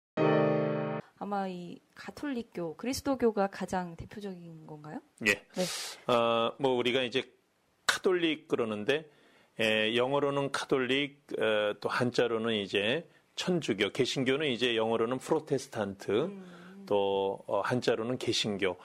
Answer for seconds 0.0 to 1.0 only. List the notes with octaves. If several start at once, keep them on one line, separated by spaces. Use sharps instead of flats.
C3 D#3 A3 D#5
D5
D#5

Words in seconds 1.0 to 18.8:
아마 이 가톨릭교, 그리스도교가 가장 대표적인 건가요? 예. 네. 어, 뭐 우리가 이제 카톨릭 그러는데 에, 영어로는 카톨릭 어, 또 한자로는 이제 천주교, 개신교는 이제 영어로는 Protestant 또 어, 한자로는 개신교.